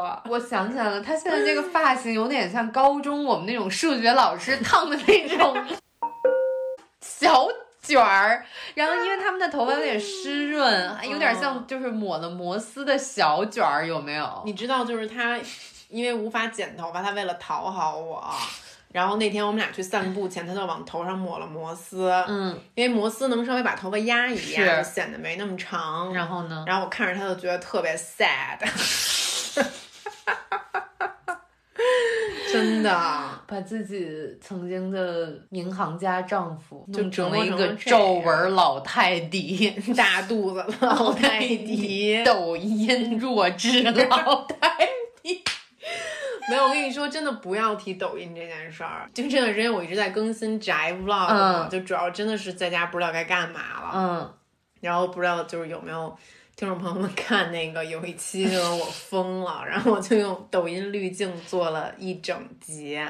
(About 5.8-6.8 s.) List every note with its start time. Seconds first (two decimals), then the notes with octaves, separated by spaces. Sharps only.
6.03 A#5
6.25 C5